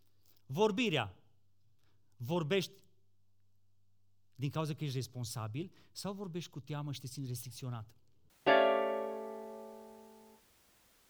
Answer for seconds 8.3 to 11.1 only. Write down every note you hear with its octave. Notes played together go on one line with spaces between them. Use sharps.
A3 C#4 G4 C#5 D5 F5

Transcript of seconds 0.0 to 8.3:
Vorbirea. Vorbești din cauza că ești responsabil sau vorbești cu teamă și te simți restricționat.